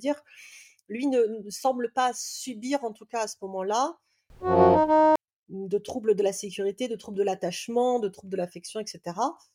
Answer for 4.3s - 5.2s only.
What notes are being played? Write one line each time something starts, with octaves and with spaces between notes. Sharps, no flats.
F#2 F3 F#4
F#4
D#4
D#4